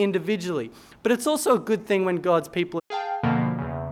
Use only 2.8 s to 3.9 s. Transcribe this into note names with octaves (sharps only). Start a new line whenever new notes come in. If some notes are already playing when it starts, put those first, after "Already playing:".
G#4 F5 G5 A5
F2 B2 D3 F3 A#3
E2 C#3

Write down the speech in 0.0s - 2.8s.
individually. But it's also a good thing when God's people